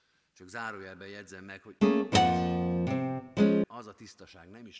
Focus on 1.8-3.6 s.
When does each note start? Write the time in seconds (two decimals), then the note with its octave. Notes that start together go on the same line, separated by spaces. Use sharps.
1.81 A3 A#3 C#4 G#4
2.12 F2 F3 A#3 F4 F#5
2.87 C3 C4
3.37 F3 G#3 C#4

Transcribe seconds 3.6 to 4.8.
az a tisztaság nem is